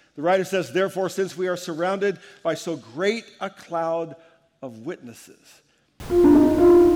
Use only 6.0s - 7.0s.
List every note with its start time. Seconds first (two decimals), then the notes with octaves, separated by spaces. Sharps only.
6.10 F4
6.24 D4
6.35 D#4
6.58 F4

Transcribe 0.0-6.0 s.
The writer says, Therefore, since we are surrounded by so great a cloud of witnesses,